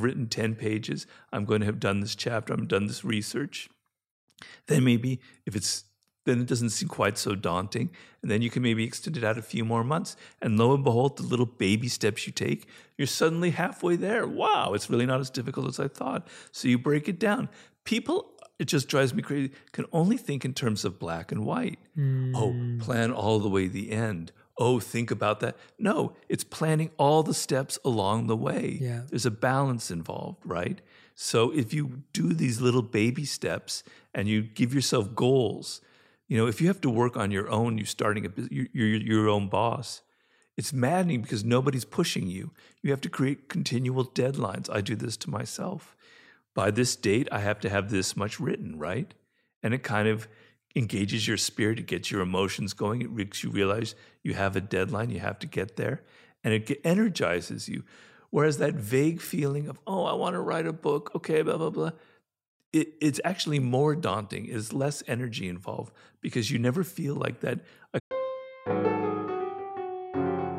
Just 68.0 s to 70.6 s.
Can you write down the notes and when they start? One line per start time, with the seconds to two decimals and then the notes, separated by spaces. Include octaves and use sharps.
68.11 C5
68.66 G#2 D#3 F#3 B4
68.85 A4
69.03 G#4
69.28 F#4
69.40 G4
69.58 G4
69.77 F#4
70.14 F#2 C#3 F3 F#4
70.26 G4
70.39 F#4